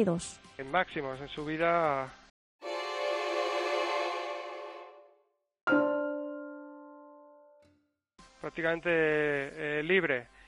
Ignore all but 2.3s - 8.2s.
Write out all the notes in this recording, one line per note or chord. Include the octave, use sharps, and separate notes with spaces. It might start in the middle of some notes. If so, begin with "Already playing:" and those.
F4 F#4 G#4 A4 C5 D5
D4 C5 F6